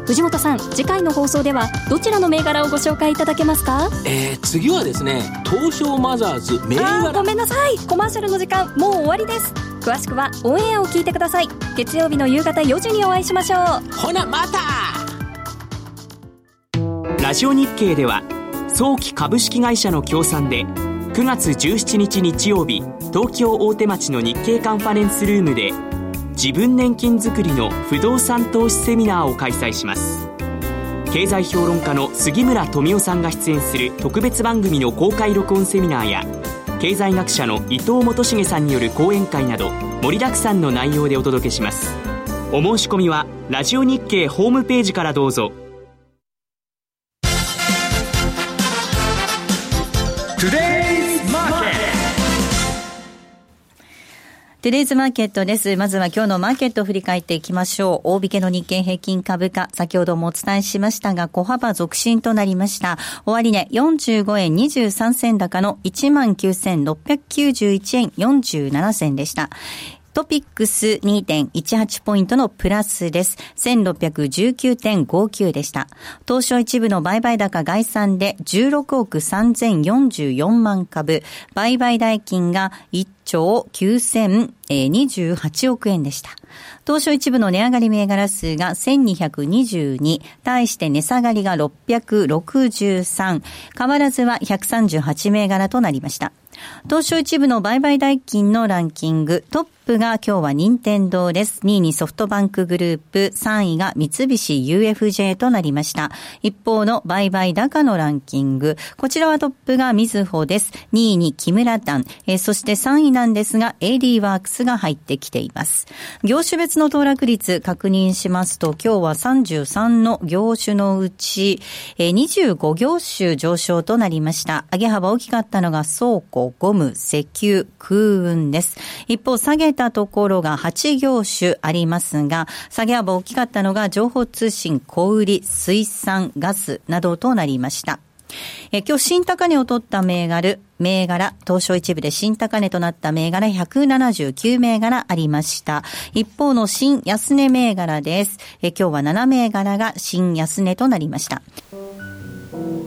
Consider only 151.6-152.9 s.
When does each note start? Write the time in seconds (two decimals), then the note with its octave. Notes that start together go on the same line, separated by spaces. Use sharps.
151.72 G3
151.99 G2 F#6
152.20 A#1 F#2 B2
152.52 D#3 E3 F#3 A#3 E4